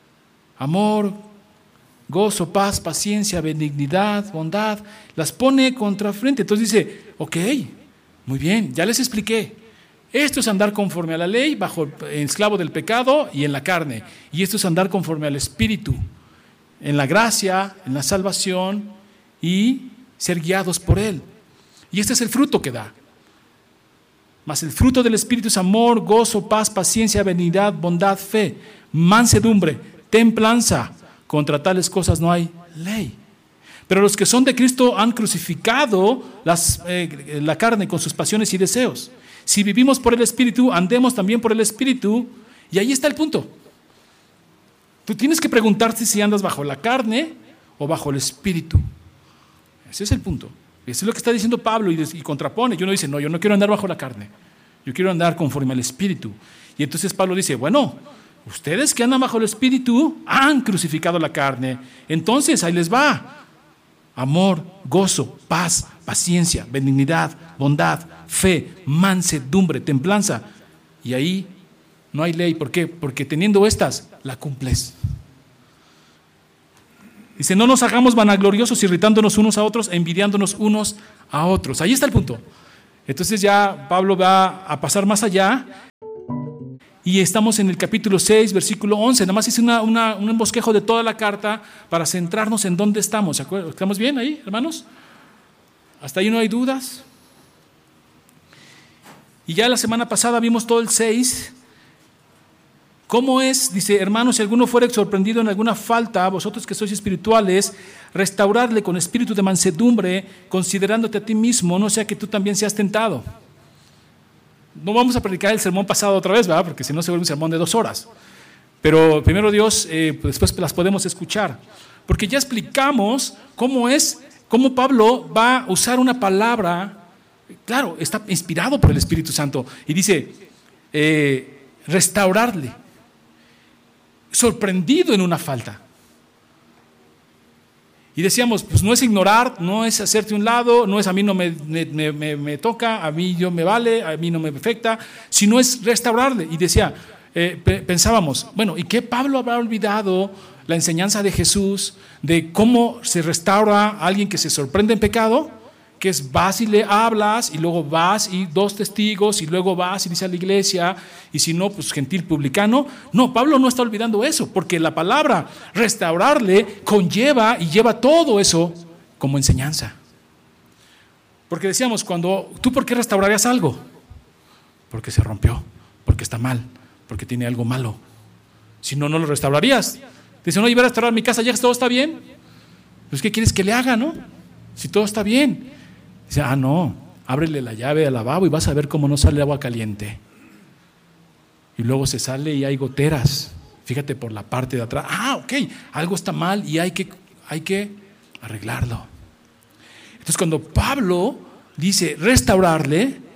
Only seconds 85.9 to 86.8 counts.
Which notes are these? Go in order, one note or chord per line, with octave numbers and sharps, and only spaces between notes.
A4
F#4
B2 D3 B5
A#4
C3